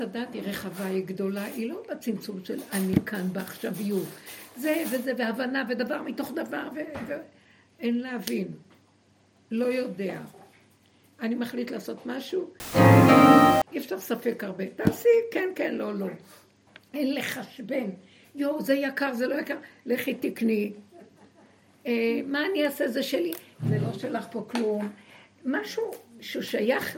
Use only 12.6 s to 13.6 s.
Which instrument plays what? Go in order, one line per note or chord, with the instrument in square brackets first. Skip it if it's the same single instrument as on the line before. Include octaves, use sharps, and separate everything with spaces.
[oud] D#2 A2 G#4 [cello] D#3 F3 [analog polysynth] C4 C#4
[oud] A#3 D4 F4 [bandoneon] D#5 E6 [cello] G5